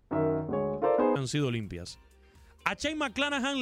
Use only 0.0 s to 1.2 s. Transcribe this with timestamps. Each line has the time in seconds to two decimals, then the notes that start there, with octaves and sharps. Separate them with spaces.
0.11 F#2 D#3 E5
0.49 D2 G#3 C#5
0.82 F4 A4 A#4 C5 D5
0.98 B3 D#4 G#4 C5